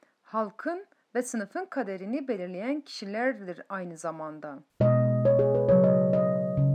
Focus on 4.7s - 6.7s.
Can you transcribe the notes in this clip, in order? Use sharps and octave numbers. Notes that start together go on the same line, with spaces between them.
B2 G#3 D#5
C#5
G#4
B4
C#3 F#3 C#5
D#5
D#5
C#3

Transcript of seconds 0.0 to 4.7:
halkın ve sınıfın kaderini belirleyen kişilerdir aynı zamanda.